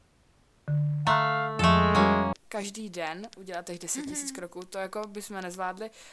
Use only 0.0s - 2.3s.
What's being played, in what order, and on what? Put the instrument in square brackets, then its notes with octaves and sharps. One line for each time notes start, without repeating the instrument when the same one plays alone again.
[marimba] D3
[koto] A3 [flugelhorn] F5 [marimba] A#5 C6 F#6
[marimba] F2 F3 [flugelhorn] G#3 [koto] A3 A4
[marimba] G3 F#4 [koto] A#3 C#4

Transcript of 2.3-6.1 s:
každý den udělat těch 10 tisíc mm-hmm. kroků, to jako bychom nezvládli,